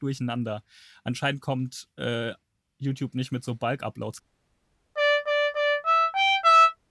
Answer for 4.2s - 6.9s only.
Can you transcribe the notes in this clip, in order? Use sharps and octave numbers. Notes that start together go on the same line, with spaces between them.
D5
D5
D5
E5
G5
E5